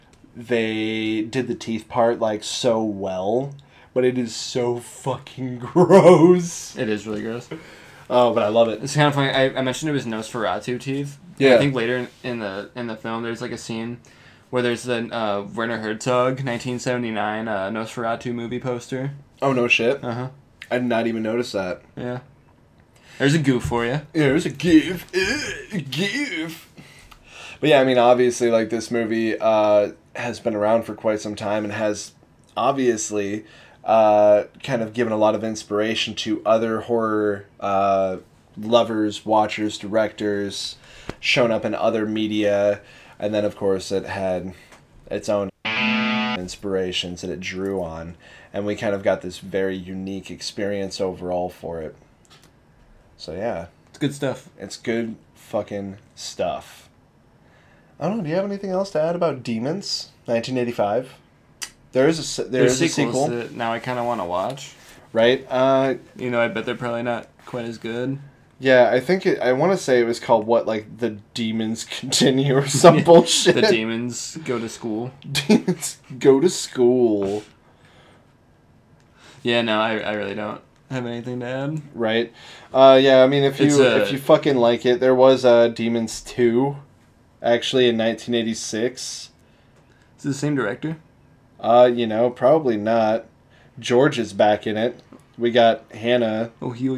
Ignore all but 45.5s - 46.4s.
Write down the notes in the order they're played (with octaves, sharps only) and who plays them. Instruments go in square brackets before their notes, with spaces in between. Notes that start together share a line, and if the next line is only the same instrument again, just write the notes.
[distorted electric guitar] A2
[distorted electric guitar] B2 [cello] A3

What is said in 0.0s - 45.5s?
they did the teeth part like so well, but it is so fucking gross. It is really gross. Oh, but I love it. It's kind of funny. I, I mentioned it was Nosferatu teeth. Yeah. I think later in, in the in the film, there's like a scene where there's the uh, Werner Herzog 1979 uh, Nosferatu movie poster. Oh no shit! Uh huh. I did not even notice that. Yeah. There's a goof for you. Yeah, there's a give, uh, give. But yeah, I mean, obviously, like this movie uh, has been around for quite some time and has obviously uh, kind of given a lot of inspiration to other horror uh, lovers, watchers, directors, shown up in other media, and then of course it had its own